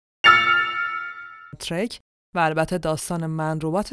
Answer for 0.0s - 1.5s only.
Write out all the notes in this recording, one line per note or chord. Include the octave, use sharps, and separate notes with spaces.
E6 F6 A6 C#7 F7